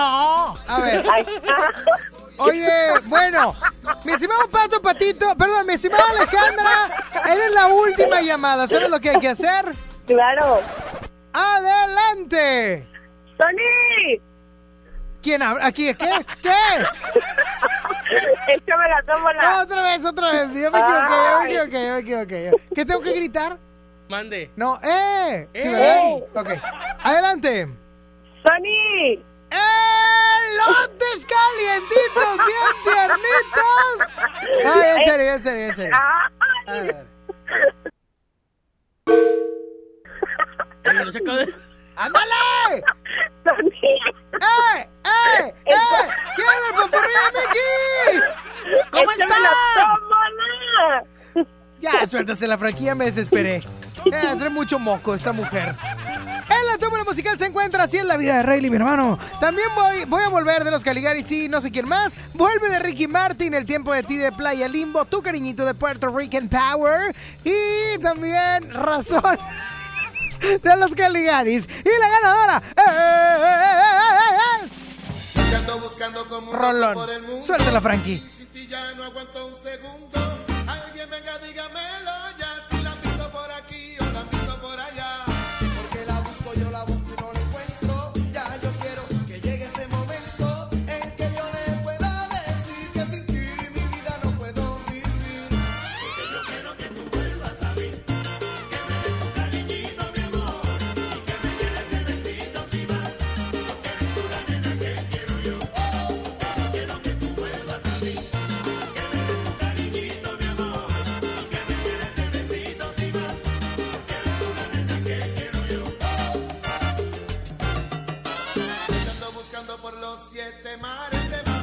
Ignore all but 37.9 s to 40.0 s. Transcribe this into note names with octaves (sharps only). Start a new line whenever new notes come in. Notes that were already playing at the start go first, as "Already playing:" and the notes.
E4 A4 A#4 F5